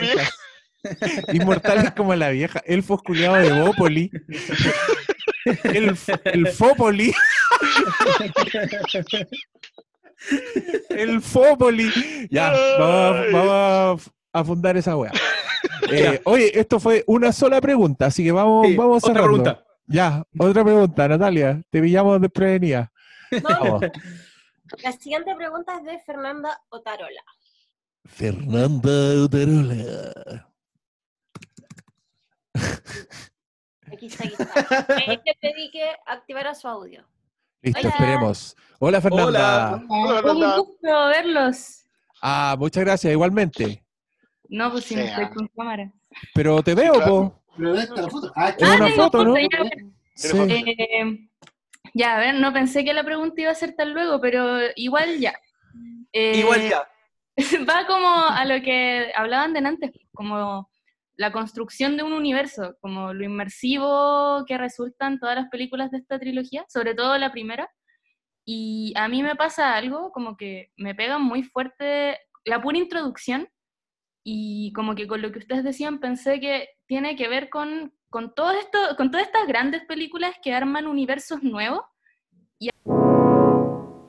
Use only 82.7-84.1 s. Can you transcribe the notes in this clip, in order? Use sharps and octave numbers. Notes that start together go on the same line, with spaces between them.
F2 A2 C#3 G#3 A3 B3